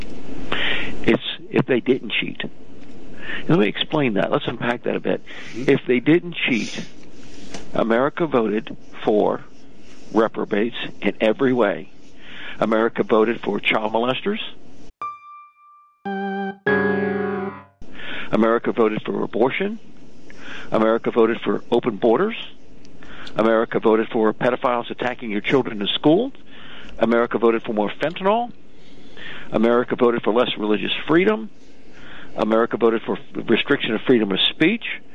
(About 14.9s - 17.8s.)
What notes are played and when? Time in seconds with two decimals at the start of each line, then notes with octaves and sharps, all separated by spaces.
15.02 D6
16.05 G3 G5
16.67 G2 C#3 G3 F#4 G#4 G#6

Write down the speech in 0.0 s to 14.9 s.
It's if they didn't cheat. Let me explain that. Let's unpack that a bit. If they didn't cheat, America voted for reprobates in every way. America voted for child molesters.